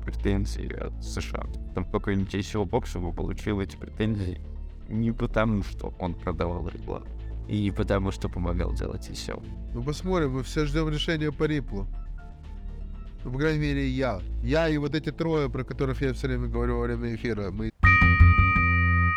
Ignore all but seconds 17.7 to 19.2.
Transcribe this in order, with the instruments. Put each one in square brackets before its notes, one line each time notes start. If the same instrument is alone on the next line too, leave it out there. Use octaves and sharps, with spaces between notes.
[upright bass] F#2 [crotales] D#6 A#6 D7
[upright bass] F2
F2
F#2
F2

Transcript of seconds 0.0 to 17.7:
претензии от США. Там какой-нибудь ACO Bob, чтобы получил эти претензии не потому, что он продавал рекламу, и не потому, что помогал делать ACO. Ну, посмотрим, мы все ждем решения по Риплу. Ну, по крайней мере, я. Я и вот эти трое, про которых я все время говорю во время эфира, мои